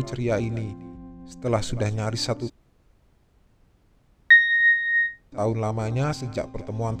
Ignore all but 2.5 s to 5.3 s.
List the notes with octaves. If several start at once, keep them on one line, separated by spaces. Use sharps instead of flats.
A#6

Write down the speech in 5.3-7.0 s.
tahun lamanya sejak pertemuan